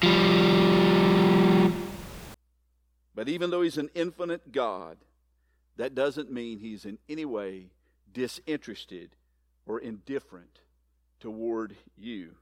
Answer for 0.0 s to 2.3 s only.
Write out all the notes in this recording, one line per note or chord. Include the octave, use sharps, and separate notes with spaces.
F3 G3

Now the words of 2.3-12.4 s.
But even though He's an infinite God, that doesn't mean He's in any way disinterested or indifferent toward you.